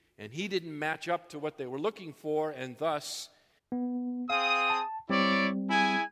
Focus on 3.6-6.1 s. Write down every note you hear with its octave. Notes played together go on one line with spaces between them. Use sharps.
B3
C4 G#4 F5 D#6
A5
G3 C4 E4 C#5 D5
E4 G#4 G#5